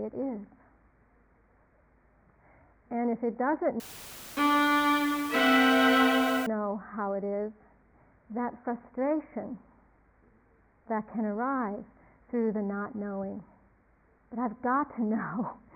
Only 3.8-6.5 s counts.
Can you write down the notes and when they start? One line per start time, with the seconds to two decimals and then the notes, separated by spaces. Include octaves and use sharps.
4.37 D4
5.31 C4 A#4 E5 F#5